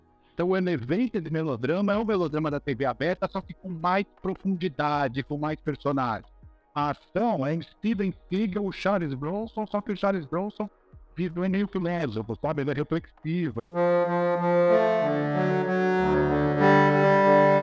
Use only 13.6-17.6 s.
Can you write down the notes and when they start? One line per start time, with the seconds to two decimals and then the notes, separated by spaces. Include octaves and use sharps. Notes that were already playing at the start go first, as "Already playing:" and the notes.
13.74 F3
14.07 F3
14.38 F3
14.70 A3
15.01 D3
15.34 F#3
15.66 F#3
15.98 D2
16.29 D3
16.60 G3
16.93 G3
17.24 D3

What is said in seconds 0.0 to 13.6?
Então, o elevation de melodrama é um melodrama da TV aberta, só que com mais profundidade, com mais personagens. A ação é em Steven Seagal, o Charles Bronson, só que o Charles Bronson vive é meio que lésbico, sabe? Ele é reflexivo,